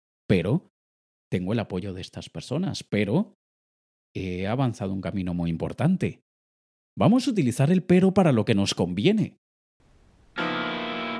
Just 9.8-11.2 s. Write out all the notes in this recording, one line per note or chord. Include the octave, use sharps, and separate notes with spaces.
F3 A#3 B3 D#4 E4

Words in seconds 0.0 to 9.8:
pero tengo el apoyo de estas personas, pero he avanzado un camino muy importante, Vamos a utilizar el pero para lo que nos conviene.